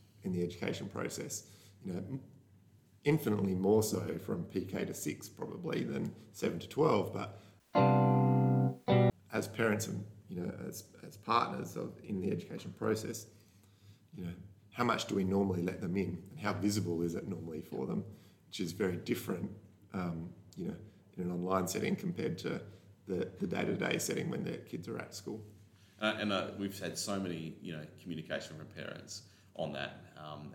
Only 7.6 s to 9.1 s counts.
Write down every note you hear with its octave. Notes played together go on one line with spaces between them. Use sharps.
C3 G3 B3 D4 F4
B2 G3 B3